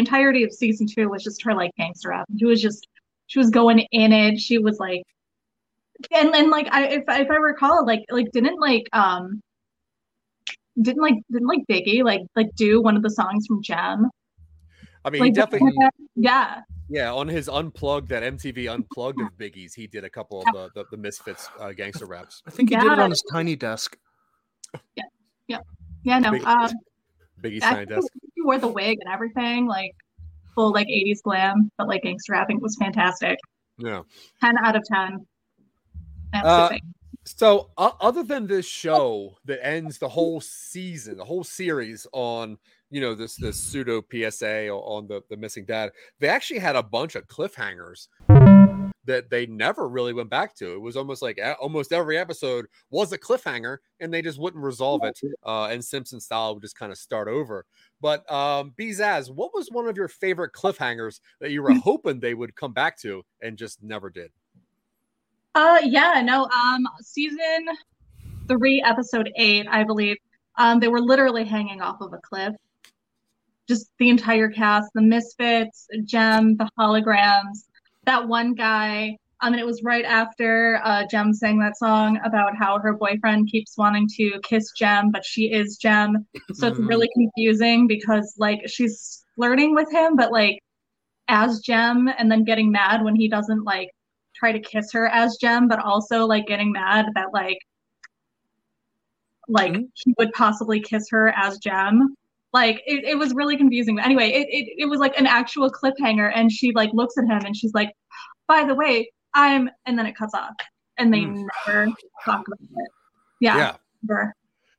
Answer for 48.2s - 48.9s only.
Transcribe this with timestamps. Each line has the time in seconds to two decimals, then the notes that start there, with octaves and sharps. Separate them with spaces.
48.29 G#2
48.35 C#3
48.41 C3
48.46 G3